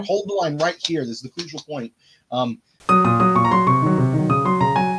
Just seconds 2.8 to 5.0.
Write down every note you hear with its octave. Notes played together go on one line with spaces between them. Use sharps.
F#3 D#6
A#2 D#6
F#3 D#6
A#2 C#6
A#5
F#3 C6
C3 C#6
D#3 F#3
C3
D#3
F#3
C#3 D#6
F#3 C6
C#3 A#5
F#3 G#5